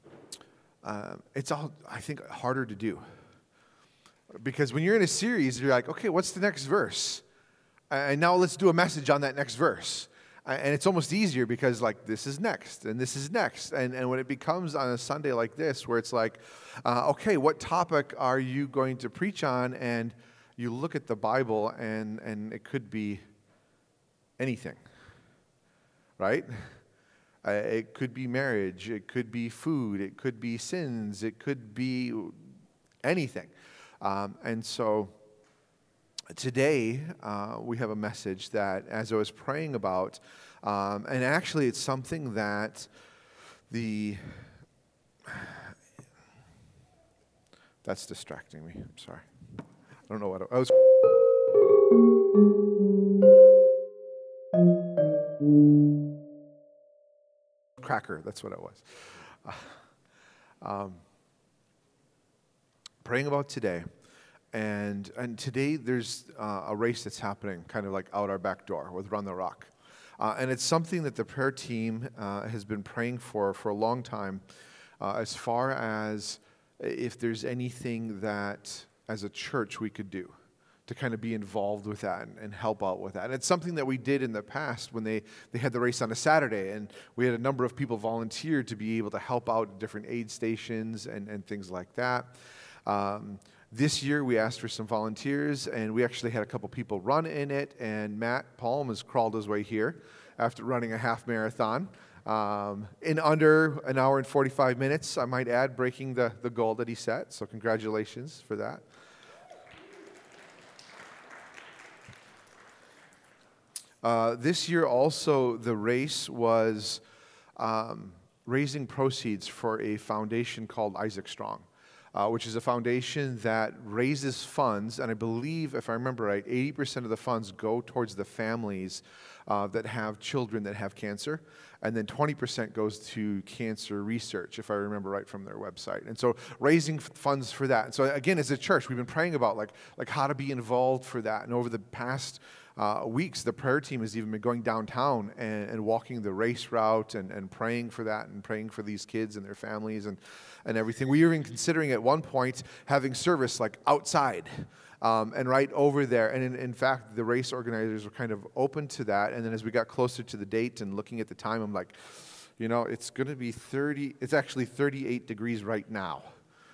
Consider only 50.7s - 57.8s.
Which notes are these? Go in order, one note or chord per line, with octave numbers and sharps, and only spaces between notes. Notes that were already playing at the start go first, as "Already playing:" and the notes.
Already playing: C5
A#4
A#4
G#4
G4
G#4
A#3 G4
G#3 G#4
G3
C5
F3 D#5
D#3 D5
D3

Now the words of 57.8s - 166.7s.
cracker. That's what it was. Uh, um, praying about today. And, and today there's uh, a race that's happening kind of like out our back door with Run the Rock. Uh, and it's something that the prayer team uh, has been praying for for a long time uh, as far as if there's anything that as a church we could do to kind of be involved with that and, and, help out with that. And it's something that we did in the past when they, they had the race on a Saturday, and we had a number of people volunteer to be able to help out at different aid stations and, and things like that. Um, this year, we asked for some volunteers, and we actually had a couple people run in it. And Matt Palm has crawled his way here after running a half marathon. Um, in under an hour and 45 minutes, I might add, breaking the, the goal that he set. So, congratulations for that. Uh, this year, also, the race was um, raising proceeds for a foundation called Isaac Strong, uh, which is a foundation that raises funds. And I believe, if I remember right, 80% of the funds go towards the families uh, that have children that have cancer. And then 20% goes to cancer research, if I remember right from their website. And so raising funds for that. And so, again, as a church, we've been praying about like, like how to be involved for that. And over the past uh, weeks, the prayer team has even been going downtown and, and walking the race route and, and praying for that and praying for these kids and their families and, and everything. We were even considering at one point having service like outside um, and right over there. And in, in, fact, the race organizers were kind of open to that. And then as we got closer to the date and looking at the time, I'm like, you know, it's going to be 30, it's actually 38 degrees right now